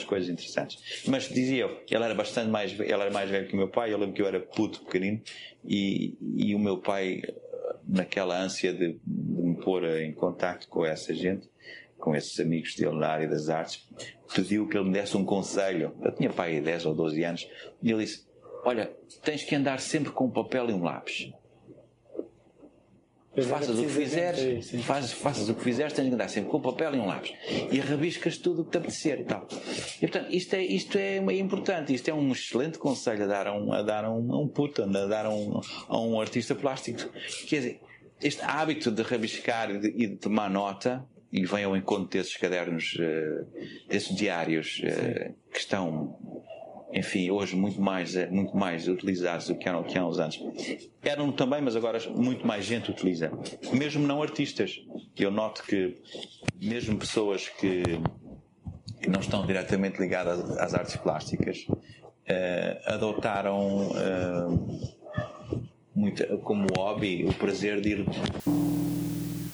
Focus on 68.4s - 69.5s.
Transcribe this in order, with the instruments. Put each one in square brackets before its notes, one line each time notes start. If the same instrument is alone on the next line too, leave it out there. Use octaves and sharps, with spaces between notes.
[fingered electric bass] B1 E3 D4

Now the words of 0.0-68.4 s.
coisas interessantes. Mas dizia eu, ele era bastante mais, ele era mais velho que o meu pai, eu lembro que eu era puto pequenino e, e o meu pai, naquela ânsia de, de me pôr em contacto com essa gente, com esses amigos dele na área das artes, pediu que ele me desse um conselho. Eu tinha pai 10 ou 12 anos, e ele disse: Olha, tens que andar sempre com um papel e um lápis. Faças o que fizeres, fazes, faças o que fizeres, tens que andar sempre com um papel e um lápis. E rabiscas tudo o que te apetecer e tal. E portanto, isto é, isto é importante, isto é um excelente conselho a dar a um, a dar a um, a um puta, a dar a um, a um artista plástico. Quer dizer, este hábito de rabiscar e de, de tomar nota e vem ao encontro desses cadernos, uh, desses diários uh, que estão, enfim, hoje muito mais, uh, muito mais utilizados do que eram, que há uns anos. Eram também, mas agora muito mais gente utiliza. Mesmo não artistas. Eu noto que mesmo pessoas que, que não estão diretamente ligadas às artes plásticas adotaram muito, como hobby o prazer de ir